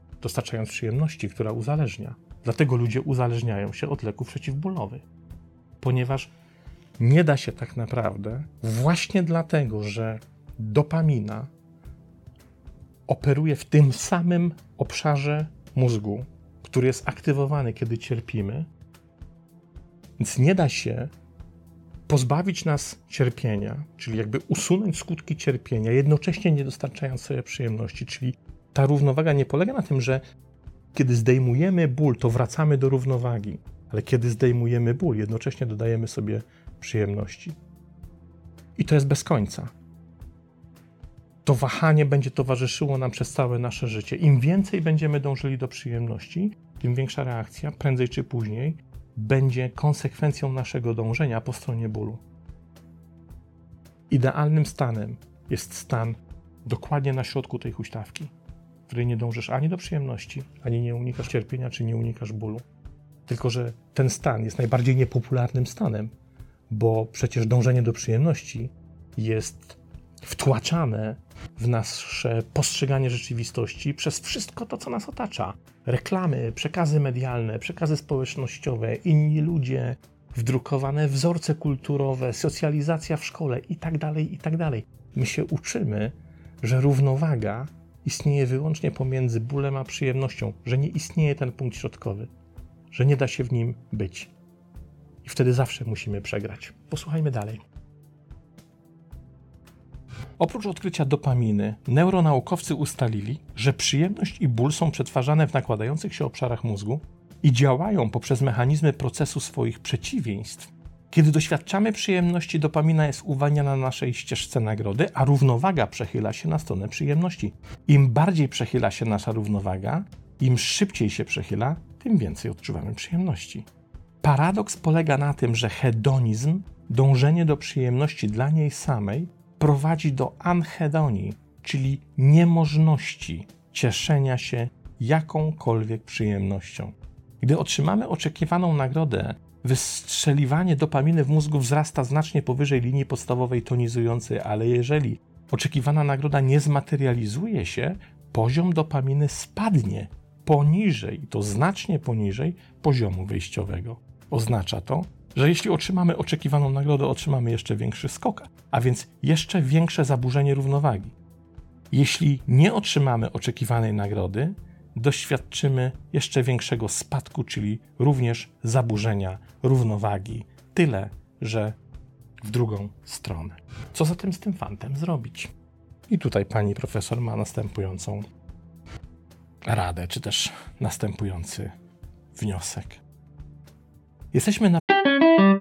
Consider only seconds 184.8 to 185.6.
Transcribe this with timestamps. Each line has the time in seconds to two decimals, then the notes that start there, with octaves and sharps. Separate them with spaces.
184.90 G4
185.05 C#4
185.21 E4
185.38 G3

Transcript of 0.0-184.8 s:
dostarczając przyjemności, która uzależnia. Dlatego ludzie uzależniają się od leków przeciwbólowych. Ponieważ nie da się tak naprawdę, właśnie dlatego, że dopamina operuje w tym samym obszarze mózgu, który jest aktywowany, kiedy cierpimy. Więc nie da się pozbawić nas cierpienia, czyli jakby usunąć skutki cierpienia, jednocześnie nie dostarczając sobie przyjemności. Czyli ta równowaga nie polega na tym, że kiedy zdejmujemy ból, to wracamy do równowagi, ale kiedy zdejmujemy ból, jednocześnie dodajemy sobie przyjemności. I to jest bez końca. To wahanie będzie towarzyszyło nam przez całe nasze życie. Im więcej będziemy dążyli do przyjemności, tym większa reakcja, prędzej czy później, będzie konsekwencją naszego dążenia po stronie bólu. Idealnym stanem jest stan dokładnie na środku tej huśtawki, w której nie dążysz ani do przyjemności, ani nie unikasz cierpienia, czy nie unikasz bólu. Tylko, że ten stan jest najbardziej niepopularnym stanem, bo przecież dążenie do przyjemności jest wtłaczane w nasze postrzeganie rzeczywistości przez wszystko to, co nas otacza. Reklamy, przekazy medialne, przekazy społecznościowe, inni ludzie, wdrukowane wzorce kulturowe, socjalizacja w szkole itd., tak itd. Tak My się uczymy, że równowaga istnieje wyłącznie pomiędzy bólem a przyjemnością, że nie istnieje ten punkt środkowy, że nie da się w nim być. I wtedy zawsze musimy przegrać. Posłuchajmy dalej. Oprócz odkrycia dopaminy, neuronaukowcy ustalili, że przyjemność i ból są przetwarzane w nakładających się obszarach mózgu i działają poprzez mechanizmy procesu swoich przeciwieństw. Kiedy doświadczamy przyjemności, dopamina jest uwalniana na naszej ścieżce nagrody, a równowaga przechyla się na stronę przyjemności. Im bardziej przechyla się nasza równowaga, im szybciej się przechyla, tym więcej odczuwamy przyjemności. Paradoks polega na tym, że hedonizm, dążenie do przyjemności dla niej samej, prowadzi do anhedonii, czyli niemożności cieszenia się jakąkolwiek przyjemnością. Gdy otrzymamy oczekiwaną nagrodę, wystrzeliwanie dopaminy w mózgu wzrasta znacznie powyżej linii podstawowej tonizującej, ale jeżeli oczekiwana nagroda nie zmaterializuje się, poziom dopaminy spadnie poniżej, to znacznie poniżej poziomu wyjściowego. Oznacza to, że jeśli otrzymamy oczekiwaną nagrodę, otrzymamy jeszcze większy skok, a więc jeszcze większe zaburzenie równowagi. Jeśli nie otrzymamy oczekiwanej nagrody, doświadczymy jeszcze większego spadku, czyli również zaburzenia równowagi. Tyle, że w drugą stronę. Co zatem z tym fantem zrobić? I tutaj pani profesor ma następującą radę, czy też następujący wniosek. Jesteśmy na